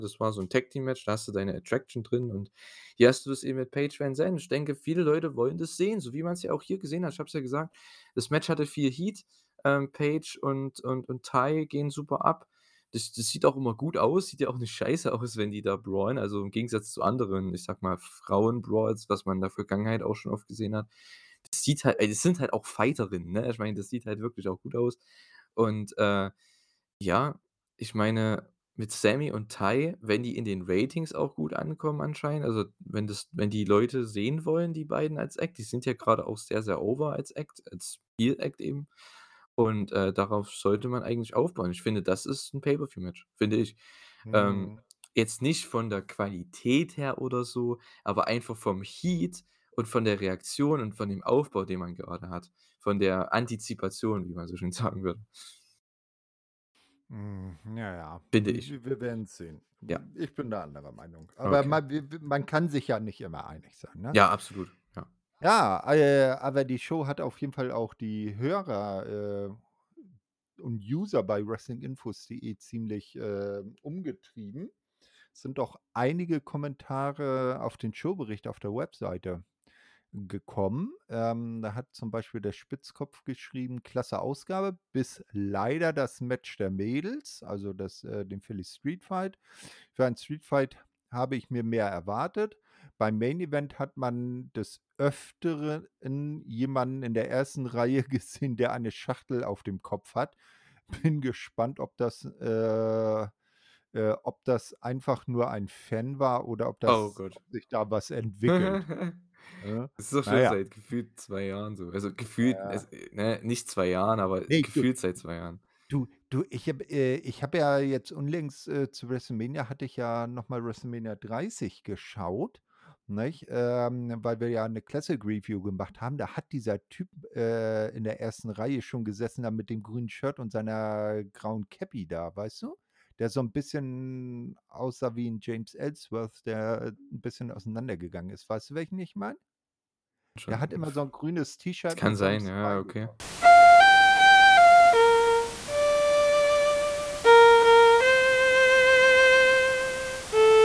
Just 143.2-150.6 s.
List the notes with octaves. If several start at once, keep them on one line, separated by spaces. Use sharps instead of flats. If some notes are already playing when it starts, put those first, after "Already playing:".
F5
G5
G5
F5
A#4
D5
A#4
A#4
C5
A4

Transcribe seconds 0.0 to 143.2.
Das war so 'n Tag-Team-Match, da hast du deine Attraction drin und hier hast du das eben mit Page Van Zandt. Ich denke, viele Leute wollen das sehen, so wie man's ja auch hier gesehen hat. Ich habe es ja gesagt, das Match hatte viel Heat. Ähm, Page und und und Ty gehen super ab. Das das sieht auch immer gut aus, sieht ja auch nicht scheiße aus, wenn die da brawlen. Also, im Gegensatz zu anderen, ich sage mal, Frauen-Brawls, was man in der Vergangenheit auch schon oft gesehen hat. Das sieht halt das sind halt auch Fighterinnen, ne? Ich meine, das sieht halt wirklich auch gut aus. Und, äh, ja, ich meine, mit Sammy und Ty, wenn die in den Ratings auch gut ankommen anscheinend, also, wenn das wenn die Leute sehen wollen, die beiden als Act, die sind ja grade auch sehr, sehr over als Act, als Heel-Act eben. Und, äh, darauf sollte man eigentlich aufbauen. Ich finde, das ist 'n Pay-per-View-Match, finde ich. Ähm, Mhm. jetzt nicht von der Qualität her oder so, aber einfach vom Heat und von der Reaktion und von dem Aufbau, den man gerade hat, von der Antizipation, wie man so schön sagen würde. Hm, ja, ja. Finde ich. wir werden's sehen. Ja. Ich bin da anderer Meinung. Aber Okay. man man kann sich ja nicht immer einig sein, ne? Ja, absolut, ja. Ja, äh, aber die Show hat auf jeden Fall auch die Hörer, äh, und User bei wrestlinginfos.de ziemlich, äh, umgetrieben. Es sind doch einige Kommentare auf den Showbericht auf der Webseite gekommen. Ähm, da hat zum Beispiel der Spitzkopf geschrieben: „Klasse Ausgabe, bis leider das Match der Mädels, also das äh, den Philly Street Fight. Für ein Street Fight habe ich mir mehr erwartet. Beim Main Event hat man des Öfteren jemanden in der ersten Reihe gesehen, der eine Schachtel auf dem Kopf hat. Bin gespannt, ob das äh, äh, ob das einfach nur ein Fan war oder ob Oh das Gott. ob sich da was entwickelt.“ Ne? Das ist doch schon ja. seit gefühlt 2 Jahren so. Also, gefühlt, Ja. äh, ne, nicht 2 Jahren, aber Ne, du gefühlt seit 2 Jahren. du du, ich habe äh, ich habe ja jetzt unlängst, äh, zu WrestleMania hatte ich ja noch mal WrestleMania 30 geschaut, nicht? Ähm, weil wir ja 'ne Classic Review gemacht haben. Da hat dieser Typ, äh, in der ersten Reihe schon gesessen da mit dem grünen Shirt und seiner grauen Cappy da, weißt du? Der so 'n bisschen aussah wie 'n James Ellsworth, der 'n bisschen auseinandergegangen ist. Weißt du, welchen ich meine? Der hat immer so 'n grünes Es T-Shirt kann sein, ja, okay.